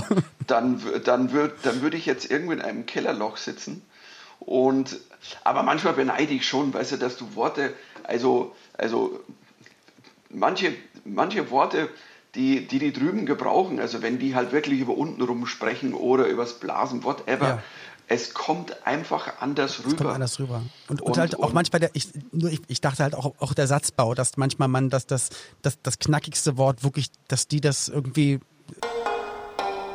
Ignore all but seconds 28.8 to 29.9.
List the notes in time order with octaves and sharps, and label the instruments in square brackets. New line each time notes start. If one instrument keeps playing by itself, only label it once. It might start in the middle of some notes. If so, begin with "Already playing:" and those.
[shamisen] A#3
G#4
G3